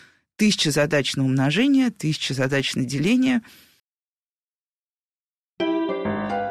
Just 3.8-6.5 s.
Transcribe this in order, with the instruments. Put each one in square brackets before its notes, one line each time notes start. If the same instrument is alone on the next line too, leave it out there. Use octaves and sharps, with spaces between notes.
[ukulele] E4 [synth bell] G4
[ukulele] D4 C5
[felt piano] G#1
B4 F5 G5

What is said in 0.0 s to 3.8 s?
тысяча задач на умножение, тысяча задач на деление,